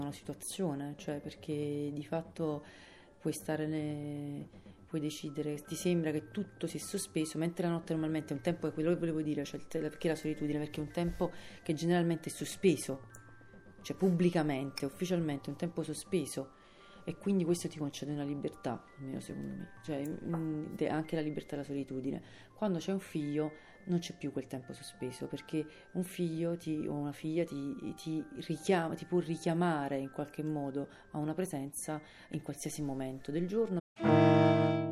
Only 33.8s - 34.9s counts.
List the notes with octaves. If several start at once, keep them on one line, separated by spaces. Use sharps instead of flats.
A2 D#3 E4